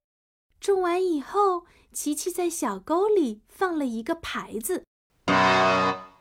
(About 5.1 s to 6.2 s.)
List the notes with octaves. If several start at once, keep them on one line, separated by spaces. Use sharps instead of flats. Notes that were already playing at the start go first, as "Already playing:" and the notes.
F#2 B2